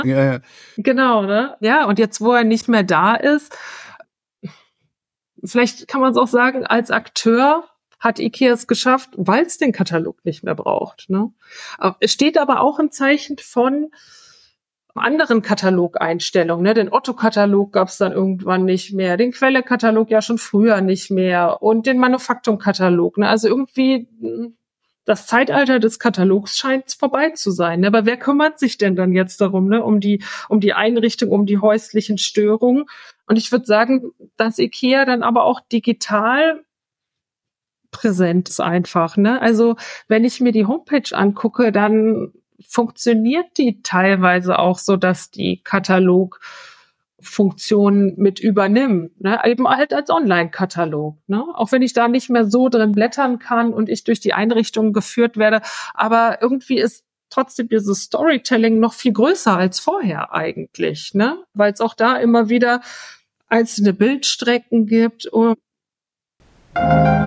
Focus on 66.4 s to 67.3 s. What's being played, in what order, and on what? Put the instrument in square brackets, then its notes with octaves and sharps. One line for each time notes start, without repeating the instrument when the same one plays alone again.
[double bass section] D#2 D#3 G#3 C4 [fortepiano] F5
[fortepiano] F5
G5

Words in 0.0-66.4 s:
ja, genau, ne? Ja, und jetzt, wo er nicht mehr da ist, vielleicht kann man es auch sagen, als Akteur hat IKEA es geschafft, weil es den Katalog nicht mehr braucht. Ne? Es steht aber auch ein Zeichen von anderen Katalogeinstellungen. Ne? Den Otto-Katalog gab es dann irgendwann nicht mehr, den Quelle-Katalog ja schon früher nicht mehr und den Manufaktum-Katalog. Ne? Also irgendwie hm, das Zeitalter des Katalogs scheint vorbei zu sein. Ne? Aber wer kümmert sich denn dann jetzt darum, ne? um die um die Einrichtung, um die häuslichen Störungen? Und ich würde sagen, dass IKEA dann aber auch digital präsent ist einfach. Ne? Also wenn ich mir die Homepage angucke, dann funktioniert die teilweise auch so, dass die Katalog Funktion mit übernimmt, ne? eben halt als Online-Katalog. Ne? Auch wenn ich da nicht mehr so drin blättern kann und ich durch die Einrichtungen geführt werde, aber irgendwie ist trotzdem dieses Storytelling noch viel größer als vorher eigentlich, ne? weil es auch da immer wieder einzelne Bildstrecken gibt